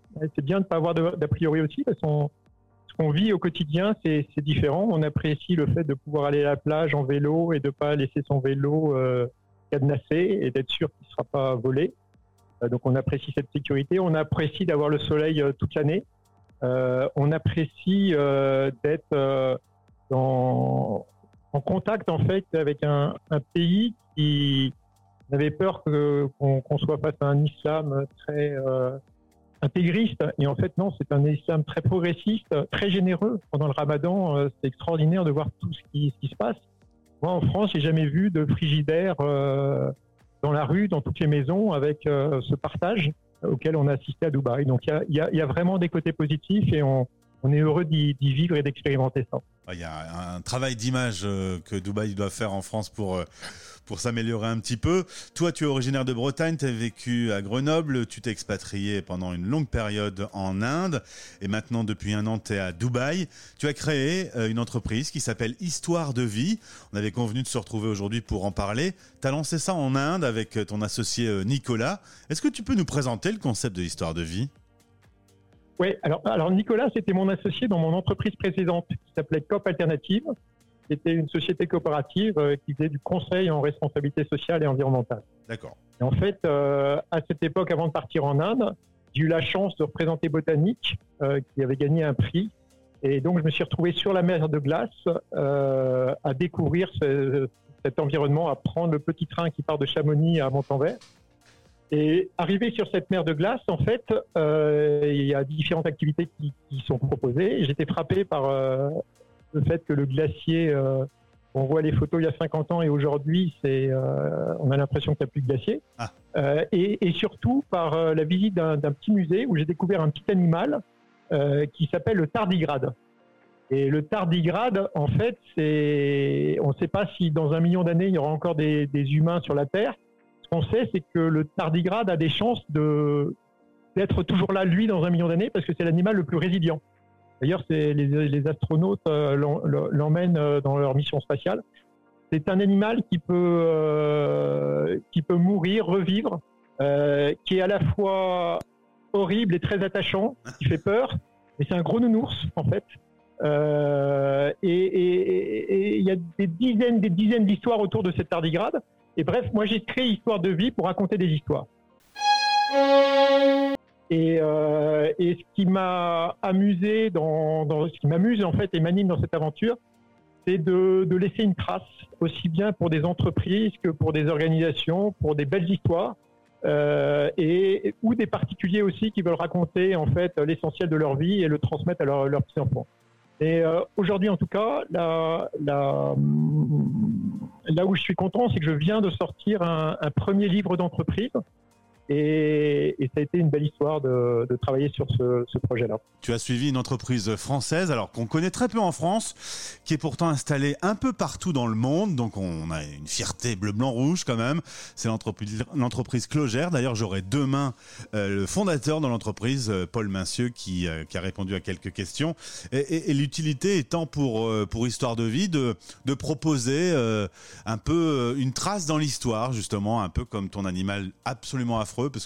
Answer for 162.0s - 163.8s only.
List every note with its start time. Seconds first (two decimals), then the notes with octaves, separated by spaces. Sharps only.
162.18 G#5
162.72 C#4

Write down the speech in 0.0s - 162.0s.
c'est bien de pas avoir d'a priori aussi parce qu'on qu'on vit au quotidien, c'est différent. On apprécie le fait de pouvoir aller à la plage en vélo et de pas laisser son vélo euh, cadenassé et d'être sûr qu'il sera pas volé. Euh, donc on apprécie cette sécurité. On apprécie d'avoir le soleil euh, toute l'année. Euh, on apprécie d'être en contact en fait avec un, un pays qui avait peur qu'on qu'on soit face à un islam très euh, intégriste et en fait non c'est un islam très progressiste très généreux pendant le Ramadan c'est extraordinaire de voir tout ce qui, ce qui se passe moi en France j'ai jamais vu de frigidaire euh, dans la rue dans toutes les maisons avec euh, ce partage auquel on a assisté à Dubaï. Donc il y a, vraiment des côtés positifs et on, on est heureux d'y vivre et d'expérimenter ça Il y a un travail d'image euh, que Dubaï doit faire en France pour euh, pour s'améliorer un petit peu. Toi, tu es originaire de Bretagne, tu as vécu à Grenoble, tu t'es expatrié pendant une longue période en Inde et maintenant depuis un an tu es à Dubaï. Tu as créé euh, une entreprise qui s'appelle Histoire de vie. On avait convenu de se retrouver aujourd'hui pour en parler. Tu as lancé ça en Inde avec ton associé Nicolas. Est-ce que tu peux nous présenter le concept de Histoire de vie? Oui, alors, alors Nicolas, c'était mon associé dans mon entreprise précédente qui s'appelait COP Alternative. C'était une société coopérative euh, qui faisait du conseil en responsabilité sociale et environnementale. D'accord. Et en fait, euh, à cette époque, avant de partir en Inde, j'ai eu la chance de représenter Botanique, euh, qui avait gagné un prix. Et donc, je me suis retrouvé sur la mer de glace euh, à découvrir ce- cet environnement, à prendre le petit train qui part de Chamonix à Montanvert. Et arrivé sur cette mer de glace, en fait, euh, il y a différentes activités qui, qui sont proposées. J'étais frappé par euh, le fait que le glacier, euh, on voit les photos il y a 50 ans et aujourd'hui, c'est, euh, on a l'impression qu'il n'y a plus de glacier. Ah. Euh, et, et surtout par euh, la visite d'un d'un petit musée où j'ai découvert un petit animal euh, qui s'appelle le tardigrade. Et le tardigrade, en fait, c'est, on ne sait pas si dans un million d'années il y aura encore des, des humains sur la Terre. Ce qu'on sait, c'est que le tardigrade a des chances d'être toujours là, lui, dans un million d'années, parce que c'est l'animal le plus résilient. D'ailleurs, les, les, astronautes euh, l'emmènent euh, dans leur mission spatiale. C'est un animal qui peut euh, qui peut mourir, revivre, qui est à la fois horrible et très attachant, qui fait peur, mais c'est un gros nounours en fait. Et il y a des dizaines, des dizaines d'histoires autour de cette tardigrade. Et bref, moi j'ai créé Histoire de vie pour raconter des histoires.